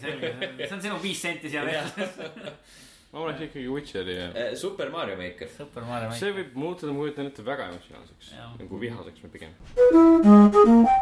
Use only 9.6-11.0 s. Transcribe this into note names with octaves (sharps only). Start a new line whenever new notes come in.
B4
E4
G#3
G#4
A#3
G5